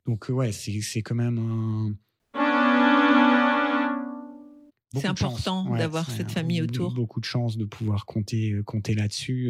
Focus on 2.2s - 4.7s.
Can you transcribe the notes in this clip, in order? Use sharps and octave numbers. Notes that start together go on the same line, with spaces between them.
B3 C#4 D4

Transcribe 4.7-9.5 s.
C'est important Ouais, d'avoir cette famille autour. Beaucoup de chance de pouvoir compter compter là-dessus.